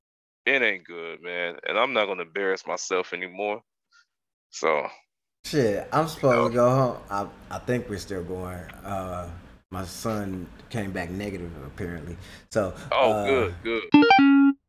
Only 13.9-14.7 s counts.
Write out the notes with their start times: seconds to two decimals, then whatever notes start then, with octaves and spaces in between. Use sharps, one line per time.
13.94 D4
14.02 A#4
14.10 G5
14.19 C#4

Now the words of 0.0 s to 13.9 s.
it ain't good, man. And I'm not gonna embarrass myself anymore. So Shit, I'm supposed to go home. I I think we're still going. Uh, my son came back negative apparently. So. oh uh, good, good.